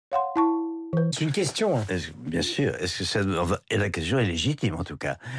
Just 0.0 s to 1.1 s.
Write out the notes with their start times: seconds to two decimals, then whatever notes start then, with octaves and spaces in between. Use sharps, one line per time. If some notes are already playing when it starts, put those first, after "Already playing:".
0.12 C#5 F5 F#5 C6
0.36 E4 A5 C#6
0.93 E3 B4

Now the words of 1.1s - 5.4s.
C'est une question. Hein. Bien sûr. Est-ce que ça et la question est légitime en tout cas.